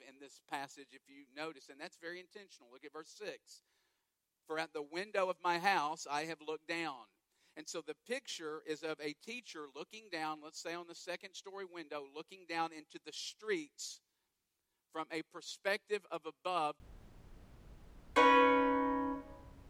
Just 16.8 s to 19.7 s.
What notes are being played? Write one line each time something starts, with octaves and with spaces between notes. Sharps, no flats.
C#4 D#4 B4 C#5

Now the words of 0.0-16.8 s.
in this passage, if you notice, and that's very intentional. Look at verse 6. For at the window of my house I have looked down. And so the picture is of a teacher looking down, let's say on the second story window, looking down into the streets from a perspective of above,